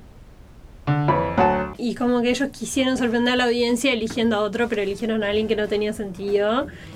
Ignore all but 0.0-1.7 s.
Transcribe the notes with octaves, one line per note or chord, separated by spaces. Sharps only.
D3
F2 E3 C#5 B5
D2 F#3 F#5 A5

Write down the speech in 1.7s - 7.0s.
y como que ellos quisieron sorprender a la audiencia eligiendo a otro, pero eligieron a alguien que no tenía sentido.